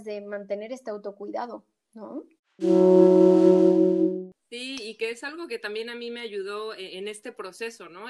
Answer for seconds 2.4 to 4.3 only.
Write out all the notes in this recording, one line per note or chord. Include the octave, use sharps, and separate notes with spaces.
F#3 E4